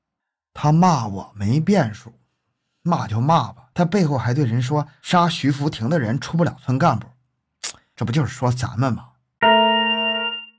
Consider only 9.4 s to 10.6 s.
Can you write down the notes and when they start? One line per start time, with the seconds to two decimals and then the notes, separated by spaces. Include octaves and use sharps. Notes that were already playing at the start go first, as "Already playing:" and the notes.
9.43 A3 A#4 F7